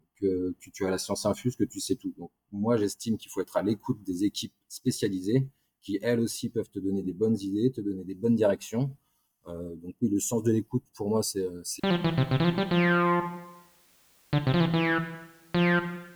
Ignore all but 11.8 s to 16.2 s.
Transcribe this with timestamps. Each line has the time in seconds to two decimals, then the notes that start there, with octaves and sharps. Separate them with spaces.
11.83 G3
11.91 F3
12.04 E3
12.18 C3
12.31 C3
12.40 E3
12.44 F3
12.58 G3
12.71 F3
14.33 D3
14.47 C3
14.54 F3
14.60 E3
14.74 E3
15.54 F3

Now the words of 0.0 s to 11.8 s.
que, tu as la science infuse que tu sais tout. Donc moi j'estime qu'il faut être à l'écoute des équipes spécialisées qui elles aussi peuvent te donner des bonnes idées, te donner des bonnes directions. Euh, donc oui, le sens de l'écoute pour moi c'est euh,